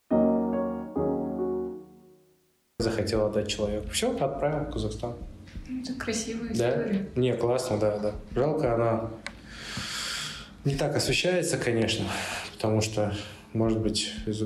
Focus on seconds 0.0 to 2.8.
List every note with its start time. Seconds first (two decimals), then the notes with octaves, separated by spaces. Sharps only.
0.11 D#2 D#3 F#3 A#3 C#4 D#5
0.53 C#5
0.96 D#2 D#3 F#3 A#3 C#4 G#4
1.39 F#4